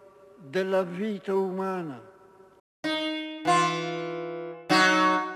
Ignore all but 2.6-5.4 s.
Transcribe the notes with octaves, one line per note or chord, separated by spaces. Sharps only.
D#4
E3 F4
F#3 D#4 F#4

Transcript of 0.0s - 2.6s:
della vita umana.